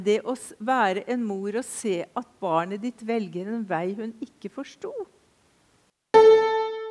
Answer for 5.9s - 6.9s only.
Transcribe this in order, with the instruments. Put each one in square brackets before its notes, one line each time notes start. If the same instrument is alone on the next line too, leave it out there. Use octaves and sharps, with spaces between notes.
[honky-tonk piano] A4